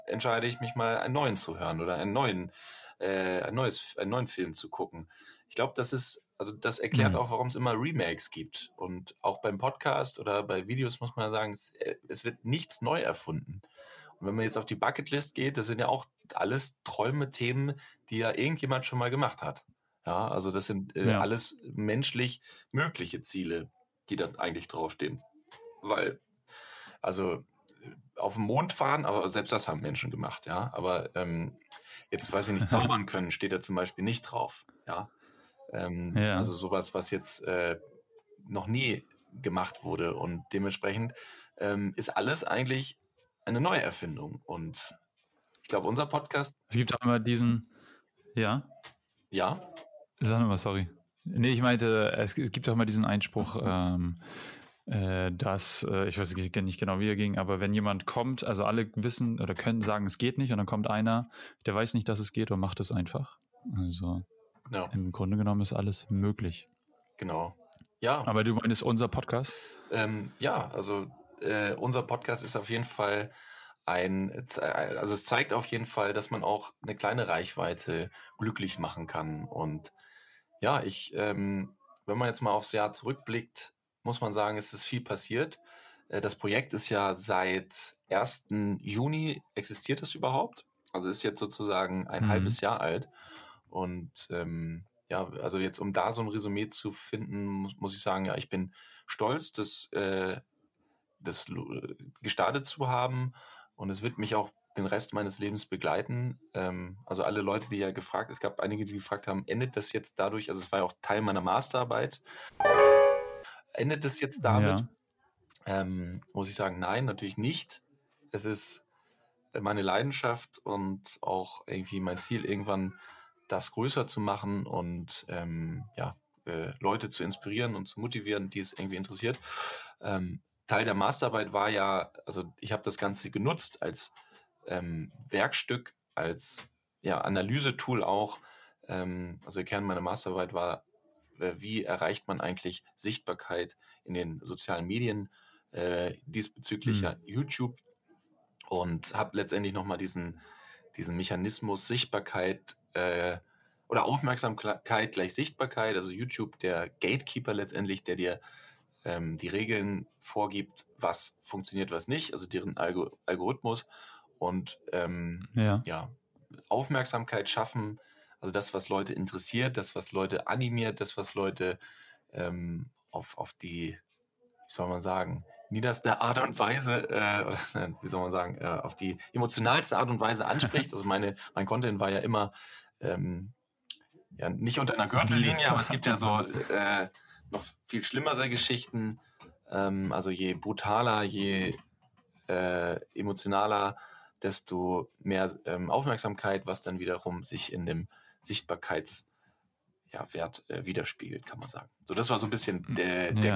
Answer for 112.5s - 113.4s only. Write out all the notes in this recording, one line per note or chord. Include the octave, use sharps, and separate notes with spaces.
G#4 B4 C#5 D5 G5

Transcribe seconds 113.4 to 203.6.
endet das jetzt damit? Ja. Ähm, muss ich sagen, nein, natürlich nicht. Es ist meine Leidenschaft und auch irgendwie mein Ziel, irgendwann das größer zu machen und ähm, ja, äh, Leute zu inspirieren und zu motivieren, die es irgendwie interessiert. Ähm, Teil der Masterarbeit war ja, also ich habe das Ganze genutzt als ähm, Werkstück, als ja, Analysetool auch. Ähm, also der Kern meiner Masterarbeit war, äh, wie erreicht man eigentlich Sichtbarkeit in den sozialen Medien, äh, diesbezüglich mhm. ja YouTube und habe letztendlich nochmal diesen, diesen Mechanismus Sichtbarkeit äh, oder Aufmerksamkeit gleich Sichtbarkeit, also YouTube, der Gatekeeper letztendlich, der dir ähm, die Regeln vorgibt, was funktioniert, was nicht, also deren Algo Algorithmus und ähm, ja. ja. Aufmerksamkeit schaffen, also das, was Leute interessiert, das, was Leute animiert, das, was Leute ähm, auf, auf die, wie soll man sagen, niederste Art und Weise, äh, wie soll man sagen, äh, auf die emotionalste Art und Weise anspricht. Also meine, mein Content war ja immer ähm, ja, nicht unter einer Gürtellinie, aber es gibt ja so äh, noch viel schlimmere Geschichten. Ähm, also je brutaler, je äh, emotionaler, desto mehr ähm, Aufmerksamkeit, was dann wiederum sich in dem Sichtbarkeitswert ja, äh, widerspiegelt, kann man sagen. So, das war so ein bisschen der, der ja.